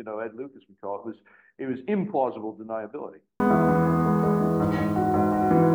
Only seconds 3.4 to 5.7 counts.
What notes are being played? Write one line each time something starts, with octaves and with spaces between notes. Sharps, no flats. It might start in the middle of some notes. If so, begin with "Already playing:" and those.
Already playing: G#3 B3
E2
E3
B3
G#3
G#3
E3
G#2
G#2
F#4
G#2
F#4
E3